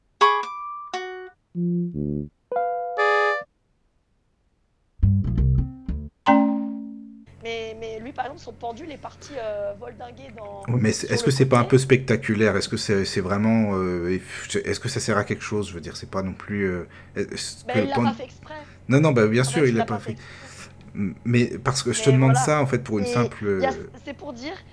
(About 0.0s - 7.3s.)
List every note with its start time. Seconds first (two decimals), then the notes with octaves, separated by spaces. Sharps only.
0.21 G#4 B5 C#6 D6
0.43 D6
0.93 F#4
1.56 F3
1.94 D2
2.52 B4 F5
2.98 G#4 D5
5.03 G2
5.24 B1 F3
5.38 C2
5.58 C4
5.89 D2
6.26 A3 C#4 D5 G5 A#5 C6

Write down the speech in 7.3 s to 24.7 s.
Mais, mais lui, par exemple, son pendule est parti euh, voldinguer dans. Mais est-ce que c'est pas un peu spectaculaire? Est-ce que c'est c'est vraiment. euh, Est-ce que ça sert à quelque chose? Je veux dire, c'est pas non plus. euh, Ben, il l'a pas fait exprès. Non, non, bah bien En sûr, fait, il l'a pas fait. exprès. Mais parce que je te demande voilà. ça en fait pour une Et simple. A- C'est pour dire